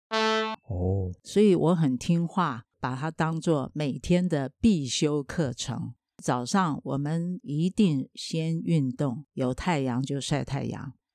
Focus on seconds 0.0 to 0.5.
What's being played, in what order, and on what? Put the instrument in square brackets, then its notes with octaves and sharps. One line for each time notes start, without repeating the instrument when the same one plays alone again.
[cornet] A3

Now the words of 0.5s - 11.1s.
哦，所以我很听话，把它当做每天的必修课程。早上我们一定先运动，有太阳就晒太阳。